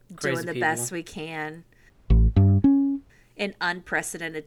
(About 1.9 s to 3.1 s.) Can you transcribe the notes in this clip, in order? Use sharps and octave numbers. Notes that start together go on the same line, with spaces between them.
A1
G2
C#4